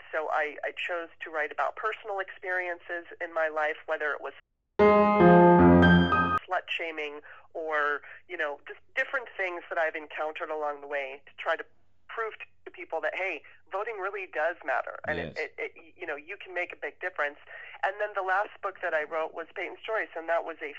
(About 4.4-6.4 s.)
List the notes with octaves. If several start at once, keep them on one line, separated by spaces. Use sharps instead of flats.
G#3
F3
F2
G6
D#6